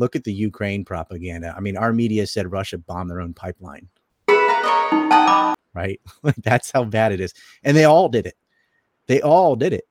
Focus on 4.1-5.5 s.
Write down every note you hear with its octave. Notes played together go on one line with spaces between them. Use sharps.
G#4 B4 E5 B5
B4 F5 A#5
A#4 C#5 D#5
D#4
D#5 F#5 G5 A5
B5 D6